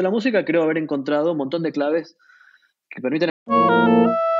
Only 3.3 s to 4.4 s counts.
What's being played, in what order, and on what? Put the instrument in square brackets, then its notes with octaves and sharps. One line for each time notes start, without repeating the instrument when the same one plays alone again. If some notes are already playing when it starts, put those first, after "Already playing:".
[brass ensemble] A2 F3 A#3 [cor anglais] C#5
[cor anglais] A#4
A4
E5